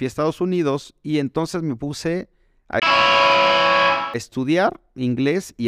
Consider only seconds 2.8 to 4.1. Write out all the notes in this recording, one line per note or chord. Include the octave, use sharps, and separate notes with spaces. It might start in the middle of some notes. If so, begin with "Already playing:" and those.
C#4 E4